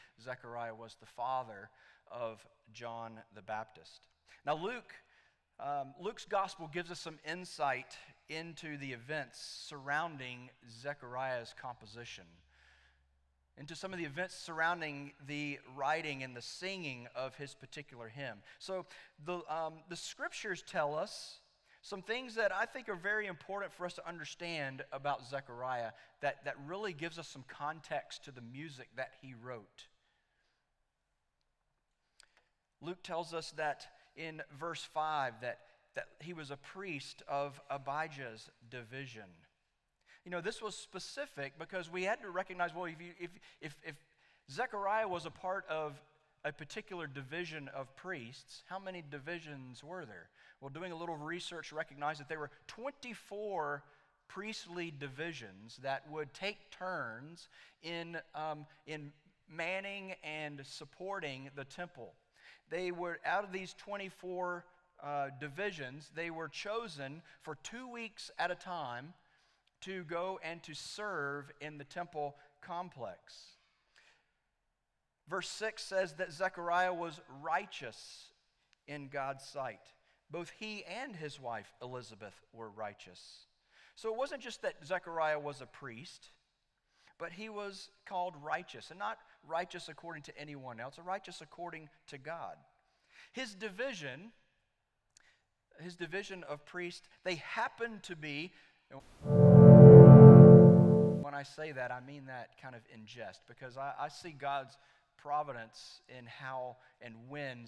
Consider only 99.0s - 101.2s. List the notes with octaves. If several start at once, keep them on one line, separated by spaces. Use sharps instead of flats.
F1 C#2 A2 D3 F3 A3